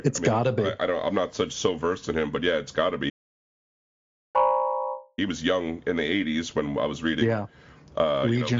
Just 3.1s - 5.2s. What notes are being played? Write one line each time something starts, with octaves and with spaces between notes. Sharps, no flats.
C5 D5 G#5 A#5 B5 C#6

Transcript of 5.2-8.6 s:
He was young in the '80s when I was reading. Yeah. Uh, Legion.